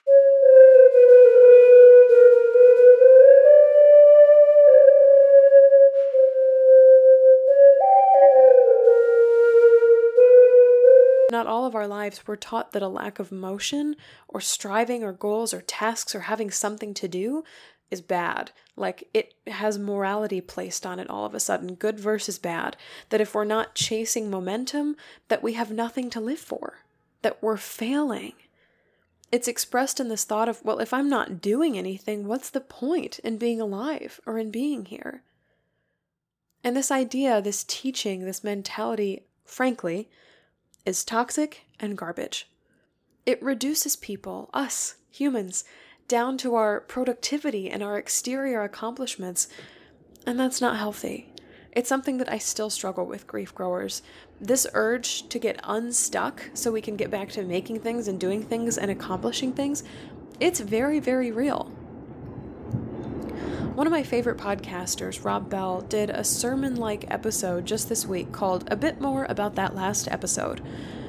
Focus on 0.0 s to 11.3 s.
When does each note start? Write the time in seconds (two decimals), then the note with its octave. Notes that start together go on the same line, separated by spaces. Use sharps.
0.07 C#5
0.41 C5
0.75 B4
0.91 B4
1.08 B4
1.25 A#4
1.41 B4
2.09 A#4
2.31 A#4
2.54 B4
2.76 B4
2.99 C5
3.21 C#5
3.43 D5
4.67 C5
4.78 C#5
6.12 C5
7.47 C#5
7.81 G5
8.14 C#5
8.31 C5
8.48 B4
8.64 A#4
8.84 A#4
10.16 B4
10.83 C5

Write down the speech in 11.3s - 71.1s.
not all of our lives, we're taught that a lack of motion or striving or goals or tasks or having something to do is bad. Like it has morality placed on it all of a sudden, good versus bad. That if we're not chasing momentum, that we have nothing to live for, that we're failing. It's expressed in this thought of, well, if I'm not doing anything, what's the point in being alive or in being here? And this idea, this teaching, this mentality, frankly, is toxic and garbage. It reduces people, us, humans, down to our productivity and our exterior accomplishments. And that's not healthy. It's something that I still struggle with, grief growers. This urge to get unstuck so we can get back to making things and doing things and accomplishing things, it's very, very real. One of my favorite podcasters, Rob Bell, did a sermon like episode just this week called A Bit More About That Last Episode.